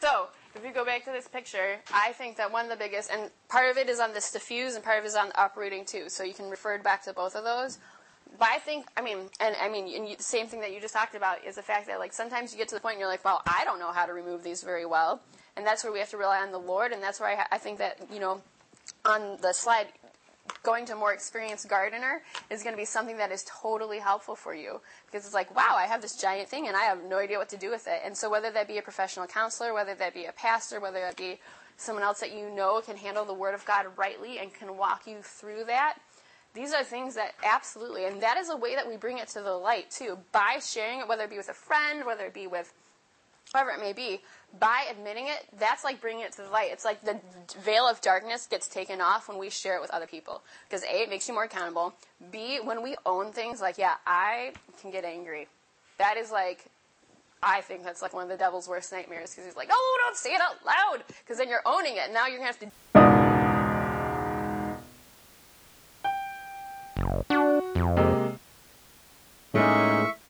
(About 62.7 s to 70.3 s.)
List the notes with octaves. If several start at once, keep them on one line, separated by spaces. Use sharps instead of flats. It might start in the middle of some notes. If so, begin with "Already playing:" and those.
E1 C#2 G#2 D5 D#6
G5
F#1
D4 F#4
F2
C3 G#3 A#3
A2 G#3 A#3 C#4 D#4 G#4 E5 C#6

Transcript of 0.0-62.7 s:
So, if you go back to this picture, I think that one of the biggest, and part of it is on this diffuse and part of it is on the uprooting too, so you can refer back to both of those. But I think, I mean, and I mean, and you, the same thing that you just talked about is the fact that like sometimes you get to the point and you're like, well, I don't know how to remove these very well. And that's where we have to rely on the Lord. And that's where I, I think that, you know, on the slide, going to a more experienced gardener is going to be something that is totally helpful for you. Because it's like wow i have this giant thing and i have no idea what to do with it. And so whether that be a professional counselor whether that be a pastor whether that be someone else that you know can handle the word of god rightly and can walk you through that these are things that absolutely and that is a way that we bring it to the light too. By sharing it whether it be with a friend whether it be with whoever it may be, by admitting it, that's like bringing it to the light. It's like the veil of darkness gets taken off when we share it with other people. Because A, it makes you more accountable. B, when we own things, like, yeah, I can get angry. That is like, I think that's like one of the devil's worst nightmares because he's like, oh, don't say it out loud because then you're owning it and now you're going to have